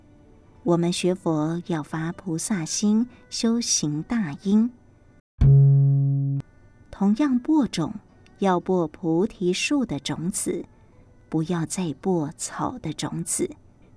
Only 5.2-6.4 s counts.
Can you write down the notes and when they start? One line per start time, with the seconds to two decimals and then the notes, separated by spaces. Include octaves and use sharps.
5.41 C#3